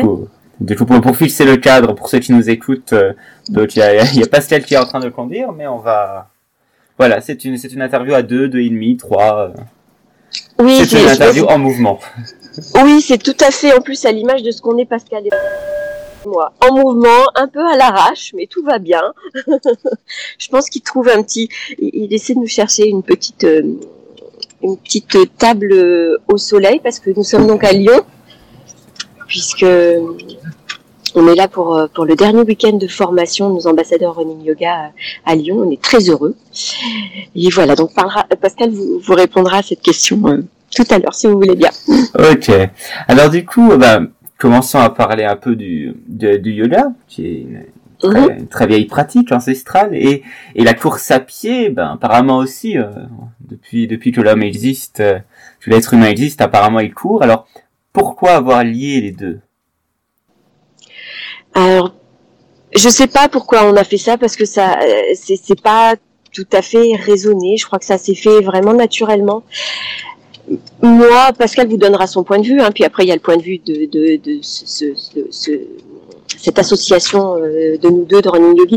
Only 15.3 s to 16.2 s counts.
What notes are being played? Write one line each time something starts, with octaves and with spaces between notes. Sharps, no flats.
D5